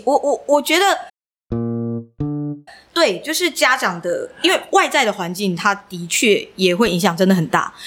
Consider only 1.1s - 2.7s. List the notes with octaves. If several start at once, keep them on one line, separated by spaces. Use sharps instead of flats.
A#2
D3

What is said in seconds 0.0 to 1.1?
我我我觉得